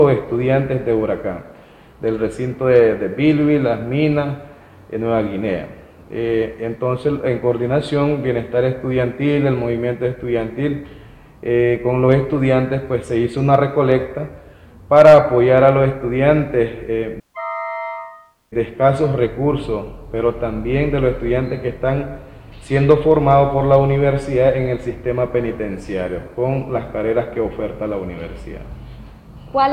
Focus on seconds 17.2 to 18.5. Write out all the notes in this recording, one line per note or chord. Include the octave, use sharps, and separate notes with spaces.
E5 A#5 C6 D6 D#6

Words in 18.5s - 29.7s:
de escasos recursos, pero también de los estudiantes que están siendo formados por la universidad en el sistema penitenciario, con las carreras que oferta la universidad. ¿Cuál